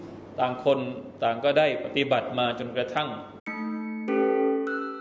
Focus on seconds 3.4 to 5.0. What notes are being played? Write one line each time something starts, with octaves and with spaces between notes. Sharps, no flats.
A3 D#4 C#7
C#4 G4 A4 B4
E6 F#6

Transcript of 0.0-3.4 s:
ต่างคนต่างก็ได้ปฏิบัติมาจนกระทั่ง